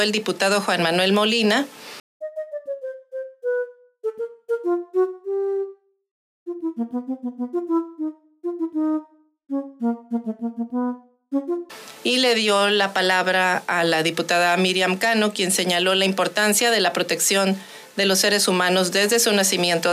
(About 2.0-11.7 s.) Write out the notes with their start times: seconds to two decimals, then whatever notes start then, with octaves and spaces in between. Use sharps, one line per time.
2.21 D#5
2.36 D#5
2.52 D5
2.67 C#5
2.82 C5
3.13 C5
3.43 B4
4.04 A4
4.19 A#4
4.49 A#4
4.64 F4
4.94 F#4
5.25 G4
6.47 F4
6.62 E4
6.77 A#3
6.92 B3
7.07 C4
7.23 B3
7.38 B3
7.53 F4
7.68 E4
7.98 D#4
8.44 F4
8.59 E4
8.74 D#4
9.50 C#4
9.80 A#3
10.11 A#3
10.25 A3
10.41 A#3
10.57 A#3
10.71 B3
11.32 C#4
11.48 F4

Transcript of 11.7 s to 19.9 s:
y le dio la palabra a la diputada Miriam Cano, quien señaló la importancia de la protección de los seres humanos desde su nacimiento